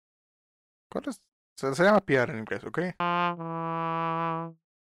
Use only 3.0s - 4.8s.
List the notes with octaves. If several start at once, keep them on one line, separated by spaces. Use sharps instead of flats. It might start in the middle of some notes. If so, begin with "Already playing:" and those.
Already playing: F3
E3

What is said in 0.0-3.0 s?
¿Cuál es? Se, llama PR en inglés, ¿ok?